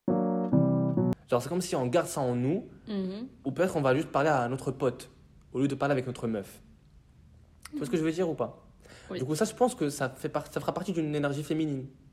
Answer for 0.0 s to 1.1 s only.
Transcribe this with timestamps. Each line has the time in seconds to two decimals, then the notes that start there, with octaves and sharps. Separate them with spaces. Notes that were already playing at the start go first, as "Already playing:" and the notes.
0.08 F#3 A#3 D4
0.52 C3 E3 G3
0.97 B2 F#3